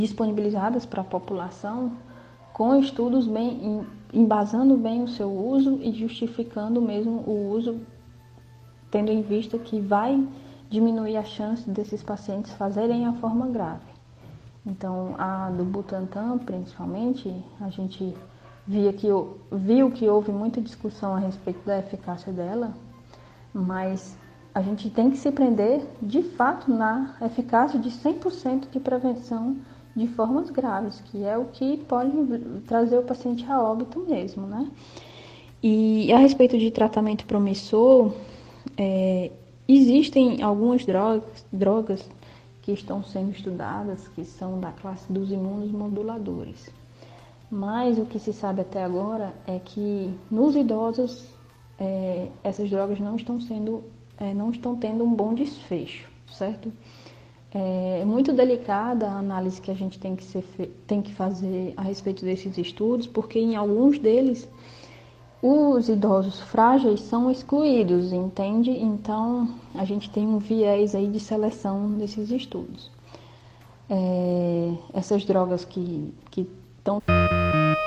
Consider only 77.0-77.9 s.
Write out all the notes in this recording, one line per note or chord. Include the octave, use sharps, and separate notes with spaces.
F2 D#5
F2
D#3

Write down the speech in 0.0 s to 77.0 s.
disponibilizadas para a população com estudos bem embasando bem o seu uso e justificando mesmo o uso, tendo em vista que vai diminuir a chance desses pacientes fazerem a forma grave. Então, a do Butantan, principalmente, a gente via que, viu que houve muita discussão a respeito da eficácia dela, mas a gente tem que se prender de fato na eficácia de 100% de prevenção de formas graves, que é o que pode trazer o paciente a óbito mesmo, né? E a respeito de tratamento promissor, é, existem algumas drogas, drogas que estão sendo estudadas, que são da classe dos imunomoduladores. Mas o que se sabe até agora é que nos idosos é, essas drogas não estão sendo, é, não estão tendo um bom desfecho, certo? É muito delicada a análise que a gente tem que, ser, tem que fazer a respeito desses estudos, porque em alguns deles os idosos frágeis são excluídos, entende? Então a gente tem um viés aí de seleção desses estudos. É, essas drogas que estão